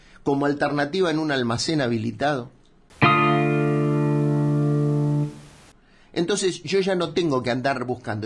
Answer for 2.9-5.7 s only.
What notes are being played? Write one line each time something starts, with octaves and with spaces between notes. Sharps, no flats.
D3 A3 F4 F5 D#6